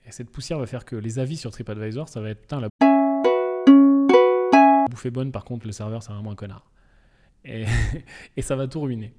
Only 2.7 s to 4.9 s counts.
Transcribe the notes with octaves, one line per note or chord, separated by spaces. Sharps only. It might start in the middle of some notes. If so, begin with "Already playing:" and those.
C#4 E5 G#5
F#4 B4
C#4
F#4 B4
C#4 E5 G#5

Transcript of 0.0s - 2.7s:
Et cette poussière va faire que les avis sur TripAdvisor, ça va être, putain, la